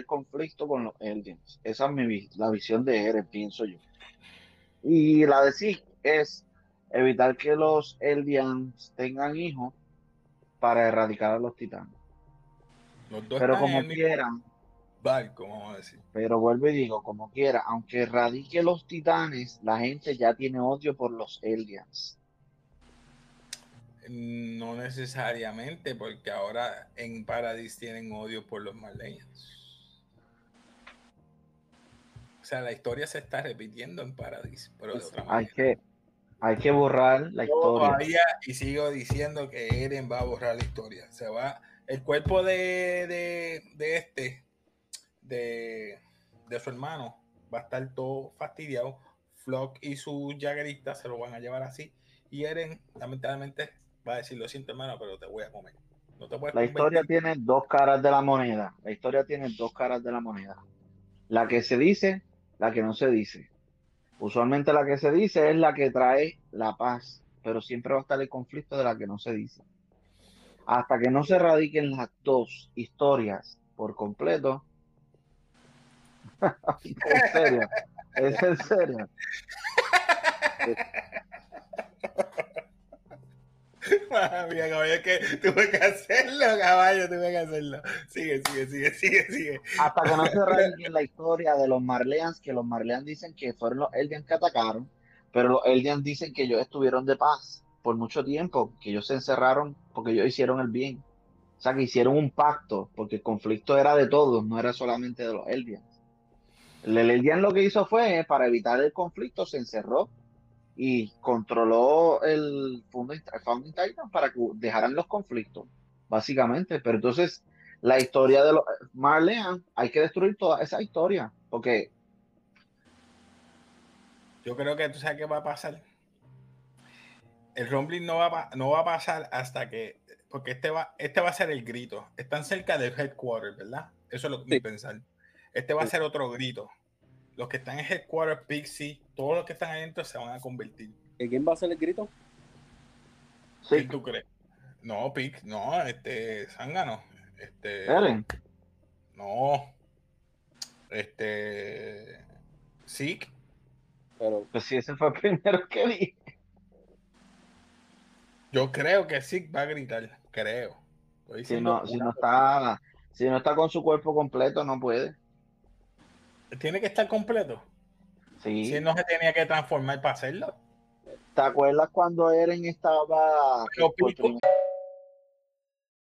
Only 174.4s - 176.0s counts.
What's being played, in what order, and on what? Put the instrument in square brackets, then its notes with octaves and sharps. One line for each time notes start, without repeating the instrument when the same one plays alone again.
[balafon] C#5 D5 F#5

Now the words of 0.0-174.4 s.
el conflicto con los Eldians. Esa es mi, la visión de Eren, pienso yo. Y la de Zeke es evitar que los Eldians tengan hijos para erradicar a los titanes. Los dos Pero como quieran, barco, vamos a decir. pero vuelvo y digo, como quiera, aunque erradique los titanes, la gente ya tiene odio por los Eldians. No necesariamente, porque ahora en Paradis tienen odio por los Marleyans. O sea, la historia se está repitiendo en Paradis, pero de otra Hay manera. que, hay que borrar la Yo historia. todavía y sigo diciendo que Eren va a borrar la historia. Se va. El cuerpo de, de, de este, de, de su hermano, va a estar todo fastidiado. Flock y sus jagueristas se lo van a llevar así. Y Eren, lamentablemente, va a decir: Lo siento, hermano, pero te voy a comer. No te puedes La historia tiene dos caras de la moneda. La historia tiene dos caras de la moneda. La que se dice, la que no se dice. Usualmente la que se dice es la que trae la paz, pero siempre va a estar el conflicto de la que no se dice. Hasta que no se radiquen las dos historias por completo. en serio, es en serio. Madre mía, caballo, es que tuve que hacerlo, caballo, tuve que hacerlo. Sigue, sigue, sigue, sigue, sigue. hasta que no se radique la historia de los Marleans, que los Marleans dicen que fueron los Eldians que atacaron, pero los Eldians dicen que ellos estuvieron de paz por mucho tiempo, que ellos se encerraron porque ellos hicieron el bien. O sea, que hicieron un pacto, porque el conflicto era de todos, no era solamente de los Eldians. El Eldian lo que hizo fue, para evitar el conflicto, se encerró y controló el Founding, el Founding Titan para que dejaran los conflictos, básicamente. Pero entonces, la historia de los Marleyan, hay que destruir toda esa historia, porque Yo creo que tú sabes qué va a pasar. El rumbling no va, a, no va a pasar hasta que. Porque este va, este va a ser el grito. Están cerca del headquarter, ¿verdad? Eso es lo que Sí. me pensar. Este va a ser otro grito. Los que están en headquarter, Pixie, todos los que están adentro se van a convertir. ¿Y ¿Quién va a hacer el grito? sí, ¿Quién tú crees? No, Pix, no, este, Zángano. Este, Eren, no. Este. Zeke. Pero pues sí, ese fue el primero que vi. Yo creo que Zeke va a gritar. Creo. Estoy Si no, si no está, si no está con su cuerpo completo, no puede. Tiene que estar completo. Sí. Si él no se tenía que transformar para hacerlo. ¿Te acuerdas cuando Eren estaba Pero fui